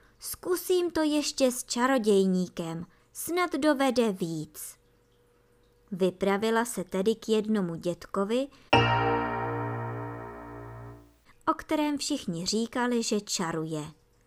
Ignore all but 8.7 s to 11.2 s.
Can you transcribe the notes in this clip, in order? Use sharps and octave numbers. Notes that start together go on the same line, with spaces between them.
A#1 A#4 G5 E7 F7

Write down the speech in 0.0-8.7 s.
Zkusím to ještě s čarodějníkem, snad dovede víc. Vypravila se tedy k jednomu dětkovi,